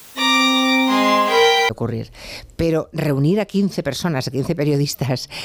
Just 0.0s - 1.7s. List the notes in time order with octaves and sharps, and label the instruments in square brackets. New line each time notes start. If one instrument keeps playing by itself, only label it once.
[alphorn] C4 [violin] A#5 D6
[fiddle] G#3 [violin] C6
[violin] A#4 [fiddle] G5 B5